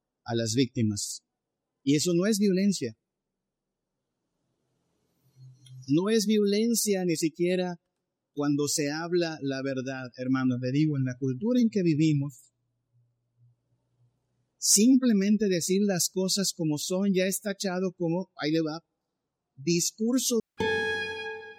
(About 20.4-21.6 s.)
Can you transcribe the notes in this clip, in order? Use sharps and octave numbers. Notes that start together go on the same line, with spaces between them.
A4 G#5